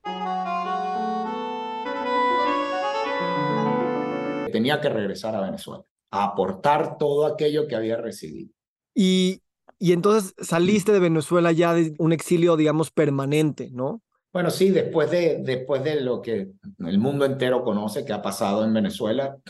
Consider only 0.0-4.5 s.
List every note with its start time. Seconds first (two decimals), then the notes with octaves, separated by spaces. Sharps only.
0.05 F#3 G#4
0.20 G#4
0.25 F#4
0.45 F4
0.65 G#3 F#4
0.95 A3
1.25 B3 A4
1.85 C#4 B4
1.95 A4
2.00 B3 B4
2.15 C#4
2.30 F4
2.38 D5
2.45 D4 C#5
2.72 F#4
2.83 G#4
2.94 A4
3.05 C#4 B4
3.20 F3
3.35 D3
3.50 A3
3.56 G#4
3.64 B3 A4
3.80 F4
3.95 D4
4.10 C#4
4.25 D4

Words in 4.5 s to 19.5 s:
tenía que regresar a Venezuela, a aportar todo aquello que había recibido. Y y entonces saliste de Venezuela ya de un exilio, digamos, permanente, ¿no? Bueno, sí, después de, después de lo que el mundo entero conoce que ha pasado en Venezuela,